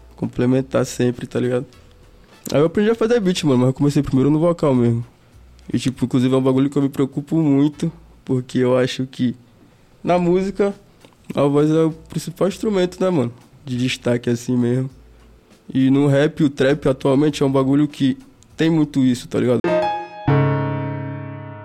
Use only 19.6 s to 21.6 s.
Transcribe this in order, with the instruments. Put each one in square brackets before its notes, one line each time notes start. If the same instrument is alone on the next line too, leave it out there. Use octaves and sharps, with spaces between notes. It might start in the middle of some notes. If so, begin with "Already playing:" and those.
[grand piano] F3 D#4
G#5
[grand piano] G#2 A3 [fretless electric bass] C#3